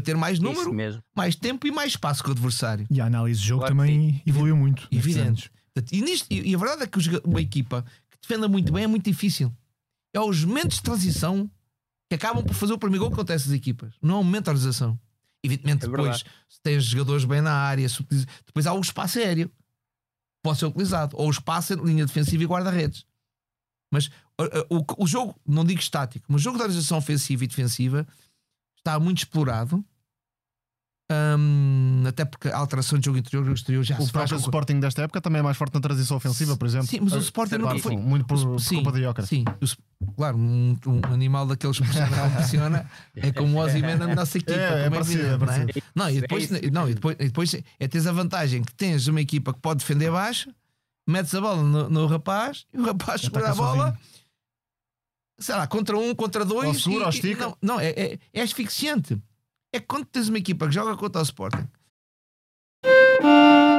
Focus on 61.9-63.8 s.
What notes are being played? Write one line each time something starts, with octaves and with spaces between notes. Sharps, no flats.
C5
D4 F5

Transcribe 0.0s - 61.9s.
ter mais Isso número, mesmo. mais tempo e mais espaço que o adversário. E a análise de jogo Claro também evoluiu muito. nestes Evidente. E, nisto- e- a verdade é que uma equipa que defenda muito bem é muito difícil. É os momentos de transição que acabam por fazer o primeiro gol que acontece às equipas. Não é o momento de organização. Evidentemente, É depois, se tens jogadores bem na área, depois há o espaço aéreo que pode ser utilizado, ou o espaço em linha defensiva e guarda-redes. Mas uh, o, o jogo, não digo estático, mas o jogo de organização ofensiva e defensiva está muito explorado. Hum, até porque a alteração de jogo interior e jogo exterior já O se faz próprio com- Sporting desta época também é mais forte na transição ofensiva, por exemplo. Sim, mas o Ah, Sporting claro, nunca foi. Muito por, por sim, culpa de Joker. Sim, o Sp- claro, um, um animal daqueles que funciona é como o Ozzyman na nossa equipa. É, é parecido, evidente, é não parecido. Não, e É depois, não, e depois, e depois é teres a vantagem que tens uma equipa que pode defender baixo, metes a bola no, no rapaz e o rapaz segura a bola. sozinho. Sei lá, contra um, contra dois. Ou segura, e- ou estica. Não, não é, é, é asfixiante. É que quando tens uma equipa que joga contra o Sporting,